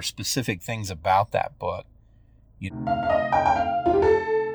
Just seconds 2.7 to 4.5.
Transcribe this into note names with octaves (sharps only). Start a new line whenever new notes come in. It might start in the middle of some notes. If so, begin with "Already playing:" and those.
Already playing: D2 C3 D#3
F5
F5
D#5
G5
G5
F5
F4
G4
A4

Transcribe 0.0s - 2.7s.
specific things about that book. You